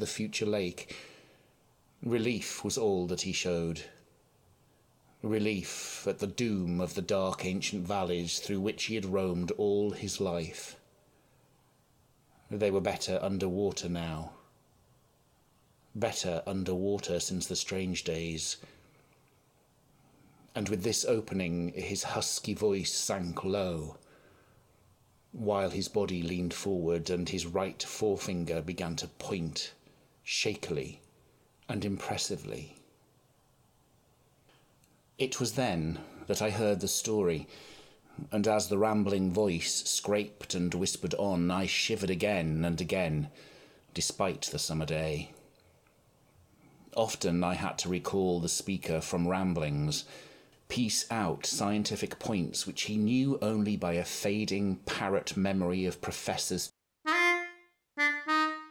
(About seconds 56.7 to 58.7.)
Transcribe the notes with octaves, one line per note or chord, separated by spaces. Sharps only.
D#4
F4
D4
D#4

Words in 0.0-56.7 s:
the future lake. Relief was all that he showed. Relief at the doom of the dark ancient valleys through which he had roamed all his life. They were better under water now. Better under water since the strange days. And with this opening, his husky voice sank low, while his body leaned forward and his right forefinger began to point shakily and impressively. It was then that I heard the story and as the rambling voice scraped and whispered on, I shivered again and again, despite the summer day. Often I had to recall the speaker from ramblings, piece out scientific points which he knew only by a fading parrot memory of professors'